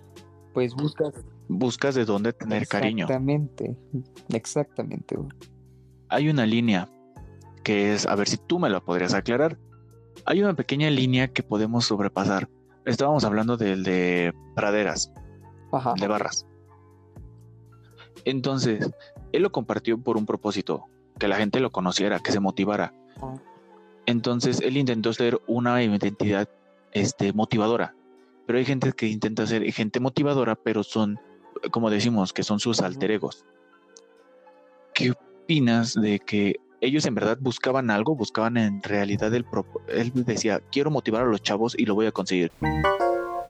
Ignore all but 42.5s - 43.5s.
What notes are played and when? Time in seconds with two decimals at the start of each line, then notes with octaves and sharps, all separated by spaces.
42.62 D2 D#3 G5 A#5 B6
42.84 G4 D5 B5 C#6 F#6
43.00 F4 A#4 C5 C#5 F5